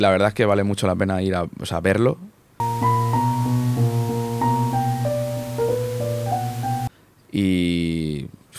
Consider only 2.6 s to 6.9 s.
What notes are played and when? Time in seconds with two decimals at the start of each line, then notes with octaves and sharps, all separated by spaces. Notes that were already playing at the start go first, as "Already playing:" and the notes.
Already playing: A#2 A#5
2.81 A#2 B5
3.13 B2 A#5
3.45 B2
3.77 A#2
4.09 A#2
4.41 B2 A#5
4.72 B2 G5
5.05 B2 D5
5.37 B2
5.58 A#4
5.68 A#2 B4
5.99 A#2 D5
6.26 G5
6.31 B2 F#5
6.63 B2 G5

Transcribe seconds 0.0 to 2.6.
y la verdad es que vale mucho la pena ir a, o verlo